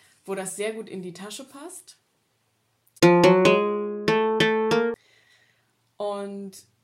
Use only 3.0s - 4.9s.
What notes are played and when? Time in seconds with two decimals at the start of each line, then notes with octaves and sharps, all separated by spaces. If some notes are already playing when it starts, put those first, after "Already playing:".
3.02 F3
3.24 F#3
3.45 G#3
4.08 A3
4.40 A3
4.71 A#3